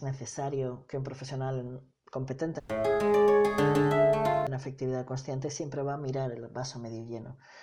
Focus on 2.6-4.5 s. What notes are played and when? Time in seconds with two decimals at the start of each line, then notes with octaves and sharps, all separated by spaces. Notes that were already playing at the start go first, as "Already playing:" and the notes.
2.69 A2
2.84 G#4
3.00 G#3
3.14 D5
3.28 C#5
3.44 G#4
3.58 D3
3.75 D3
3.91 E5
4.13 A3
4.25 F4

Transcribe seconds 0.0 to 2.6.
necesario que un profesional competente